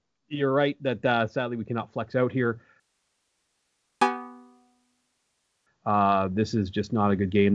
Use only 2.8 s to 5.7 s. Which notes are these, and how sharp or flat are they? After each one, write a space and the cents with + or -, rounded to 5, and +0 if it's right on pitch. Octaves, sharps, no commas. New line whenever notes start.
B3 +0 G4 -30 G#5 +0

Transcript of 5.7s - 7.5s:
Uh, this is just not a good game.